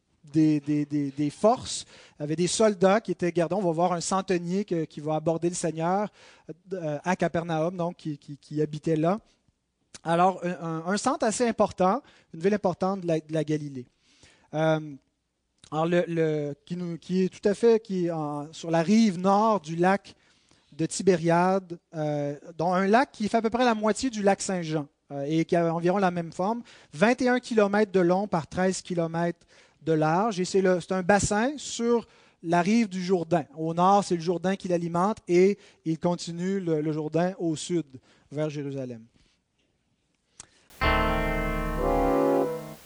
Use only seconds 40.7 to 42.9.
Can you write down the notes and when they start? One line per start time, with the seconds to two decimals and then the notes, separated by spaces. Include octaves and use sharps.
40.81 D1 D#3 E3 A3 C4
41.79 C#4 F4 G4 B4